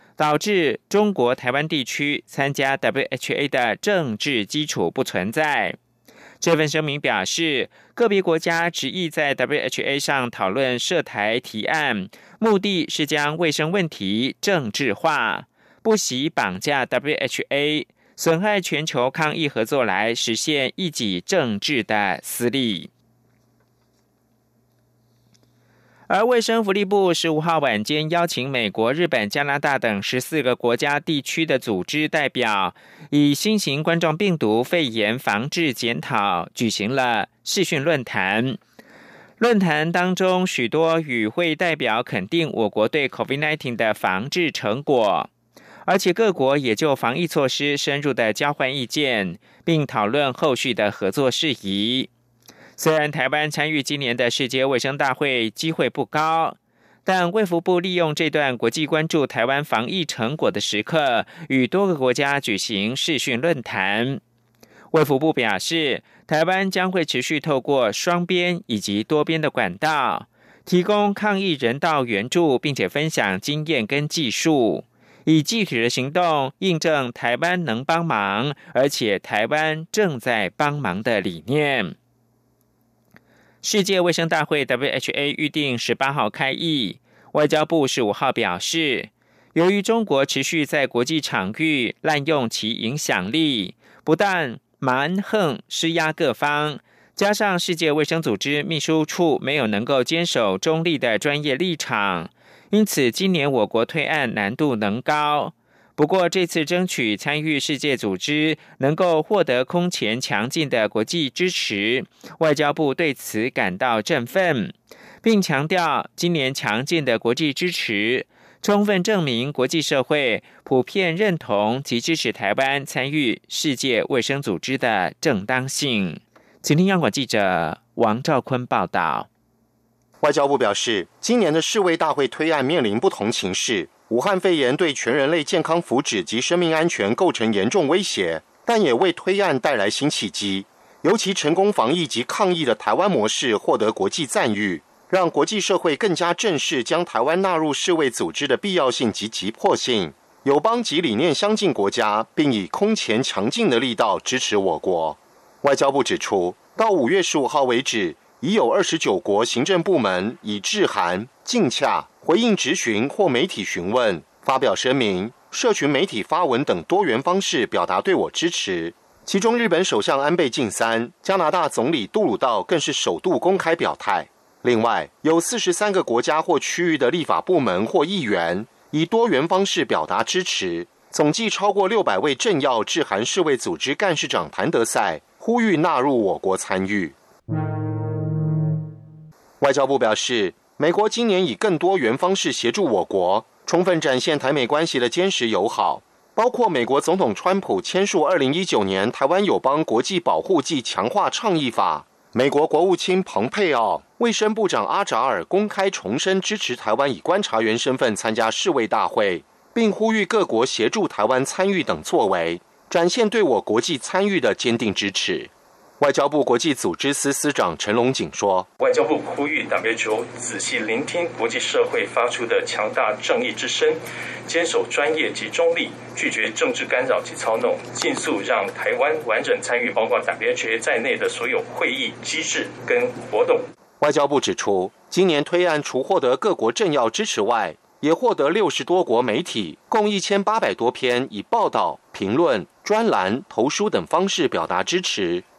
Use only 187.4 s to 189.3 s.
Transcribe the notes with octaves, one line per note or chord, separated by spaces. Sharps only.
A2 D#3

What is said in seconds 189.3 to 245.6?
外交部表示，美国今年以更多元方式协助我国。充分展现台美关系的坚实友好，包括美国总统川普签署二零一九年台湾友邦国际保护暨强化倡议法，美国国务卿蓬佩奥、卫生部长阿扎尔公开重申支持台湾以观察员身份参加世卫大会，并呼吁各国协助台湾参与等作为，展现对我国际参与的坚定支持。外交部国际组织司司长陈龙锦说：“外交部呼吁 WHO 仔细聆听国际社会发出的强大正义之声，坚守专业及中立，拒绝政治干扰及操弄，尽速让台湾完整参与包括 WHO 在内的所有会议机制跟活动。” 外交部指出，今年推案除获得各国政要支持外，也获得六十多国媒体共一千八百多篇以报道、评论、专栏、投书等方式表达支持。